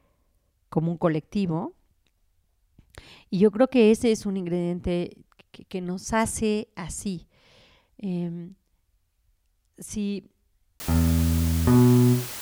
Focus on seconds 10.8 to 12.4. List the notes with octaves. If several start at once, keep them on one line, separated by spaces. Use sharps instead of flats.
E2
B2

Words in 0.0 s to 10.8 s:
como un colectivo. Y yo creo que ese es un ingrediente que, nos hace así. Eh, si,